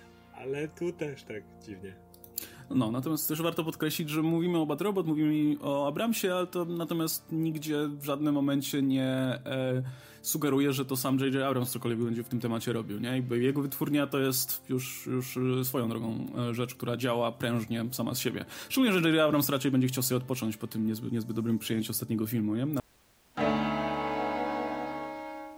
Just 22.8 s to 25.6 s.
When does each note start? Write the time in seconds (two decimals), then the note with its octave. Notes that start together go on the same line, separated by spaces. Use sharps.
23.37 D2 A3 B3 C#4 D#4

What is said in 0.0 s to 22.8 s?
Ale tu też tak dziwnie. No, natomiast też warto podkreślić, że mówimy o Bad Robot, mówimy o Abramsie, ale to natomiast nigdzie w żadnym momencie nie e, sugeruje, że to sam J.J. Abrams cokolwiek będzie w tym temacie robił, nie? Jakby jego wytwórnia to jest już, już swoją drogą e, rzecz, która działa prężnie sama z siebie. Szczególnie, że J.J. Abrams raczej będzie chciał sobie odpocząć po tym niezbyt, niezbyt dobrym przyjęciu ostatniego filmu, nie?